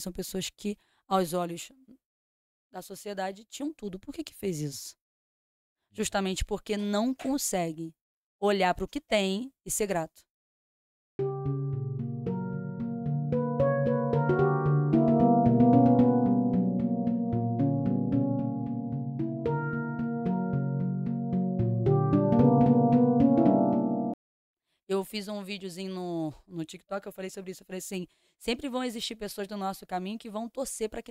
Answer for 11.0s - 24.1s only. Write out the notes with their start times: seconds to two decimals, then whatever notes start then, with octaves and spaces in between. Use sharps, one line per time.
11.19 C#3 G4
11.46 C#3
11.73 A#2
11.99 A#3
12.26 F#3 A#4
12.53 D3
12.80 A#3
13.06 D3
13.32 A#3 B4
13.60 C#3 C#5
13.86 A#3 B4
14.13 D3 A#4
14.29 F#4
14.39 D3 G4
14.66 D3
14.93 A#3 E4
15.08 A#3
15.20 G3 B3
15.46 B2 A#3
15.60 B3
15.73 B2 C#4
15.86 B3
15.99 A#3 B3
16.26 G3
16.53 F#3
16.80 A#3
17.07 A#3
17.33 A#2
17.59 D3 C#4
17.86 G3 B3
18.12 B2 C#4
18.39 A#3
18.66 A#3
18.92 C#3
19.19 A#3 E4
19.46 D3 A#4
19.73 A#3
19.99 A#3
20.26 F#3 A#4
20.53 C#3
20.80 F#3
21.06 A#3
21.33 F#3
21.59 A#2
21.86 D3 G4
22.13 G3 D4
22.32 A#3
22.39 C#3 B3
22.61 B3
22.66 A#3
22.92 A#3 B3
23.20 A#3 C#4
23.37 E4
23.46 G3 D4
23.73 A#3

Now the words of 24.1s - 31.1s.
Eu fiz um videozinho no, no TikTok, eu falei sobre isso. Eu falei assim: sempre vão existir pessoas do nosso caminho que vão torcer para que